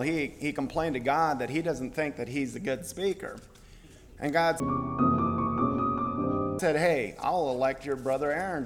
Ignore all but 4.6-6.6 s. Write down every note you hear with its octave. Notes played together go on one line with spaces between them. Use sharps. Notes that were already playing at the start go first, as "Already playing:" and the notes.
Already playing: E2 C3 E3 G#3 C#4 C#6
D6
F#1 F2 C3 E3 D#6
D6
C#6
E2 B2 G#3 C#4 D6
D#6
D6
G2 D#3 G3 C4 D#4